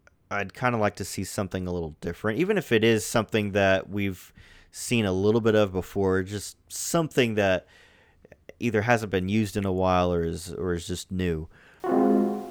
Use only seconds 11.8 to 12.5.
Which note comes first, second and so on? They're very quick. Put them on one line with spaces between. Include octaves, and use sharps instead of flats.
F#4 F4 C4 G#3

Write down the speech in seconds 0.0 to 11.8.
I'd kind of like to see something a little different, even if it is something that we've seen a little bit of before, just something that either hasn't been used in a while or is or is just new.